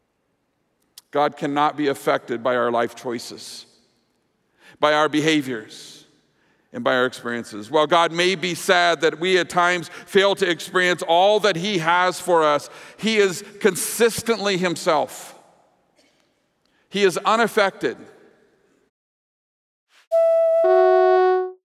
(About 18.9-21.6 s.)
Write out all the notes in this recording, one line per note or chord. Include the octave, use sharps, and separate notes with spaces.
E5
F#4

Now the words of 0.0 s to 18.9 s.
God cannot be affected by our life choices by our behaviors and by our experiences. While God may be sad that we at times fail to experience all that He has for us, He is consistently Himself. He is unaffected.